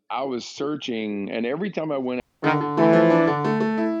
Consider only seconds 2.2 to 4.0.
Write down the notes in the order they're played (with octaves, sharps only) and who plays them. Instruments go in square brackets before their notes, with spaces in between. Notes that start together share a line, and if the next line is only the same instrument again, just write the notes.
[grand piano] D3 [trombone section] D#3
[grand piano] D3
[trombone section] E3 [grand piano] A3
[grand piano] F3
D4
D3
A3
A3
E4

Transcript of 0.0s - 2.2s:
I was searching, and every time I went